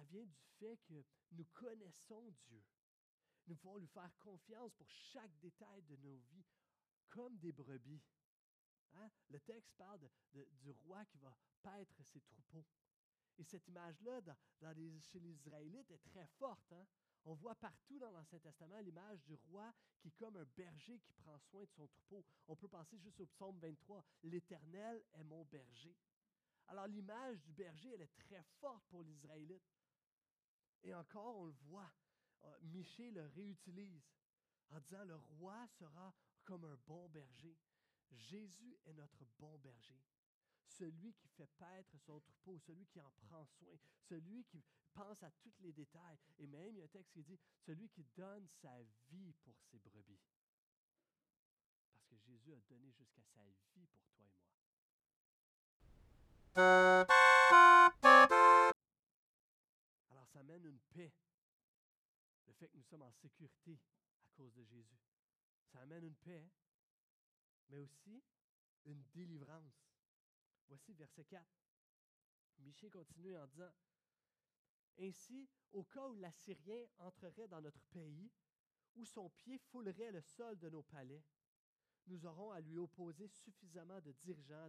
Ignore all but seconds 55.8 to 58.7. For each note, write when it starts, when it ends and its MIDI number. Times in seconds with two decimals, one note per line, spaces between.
56.57 57.02 54
56.57 57.02 78
57.10 57.51 72
57.10 57.51 78
57.10 57.51 81
57.10 57.51 85
57.51 57.87 65
57.51 57.87 78
58.04 58.24 60
58.04 58.24 73
58.04 58.24 74
58.04 58.24 80
58.31 58.70 65
58.31 58.70 69
58.31 58.70 72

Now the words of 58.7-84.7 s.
Alors ça mène une paix. Le fait que nous sommes en sécurité à cause de Jésus. Ça amène une paix, mais aussi une délivrance. Voici verset 4. Michée continue en disant Ainsi, au cas où l'Assyrien entrerait dans notre pays, où son pied foulerait le sol de nos palais, nous aurons à lui opposer suffisamment de dirigeants,